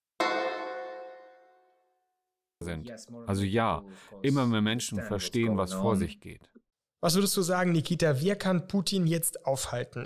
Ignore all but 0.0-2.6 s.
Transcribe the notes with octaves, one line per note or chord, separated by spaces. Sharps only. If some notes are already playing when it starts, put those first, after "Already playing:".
F#4 A4 C5